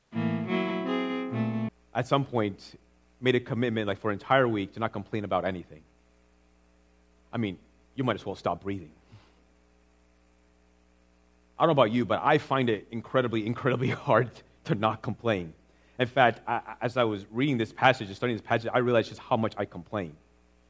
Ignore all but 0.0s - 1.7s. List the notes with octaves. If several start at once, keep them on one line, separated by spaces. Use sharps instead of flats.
A2 E3 A#3
F#3 A#3 E4
C4 G#4
A#2 A3